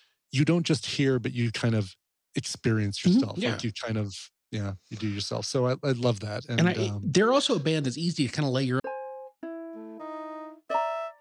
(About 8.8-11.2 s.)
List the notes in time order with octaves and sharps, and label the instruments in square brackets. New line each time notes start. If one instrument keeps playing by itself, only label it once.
[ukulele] C5 G#5
E4
[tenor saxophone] A3
D#4
[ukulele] D5 A#5 [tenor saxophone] E5